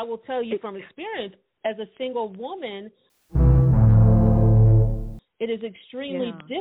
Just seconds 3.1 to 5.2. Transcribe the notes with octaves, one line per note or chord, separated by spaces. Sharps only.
B1 C3 E3
D#1 D2 A2 F3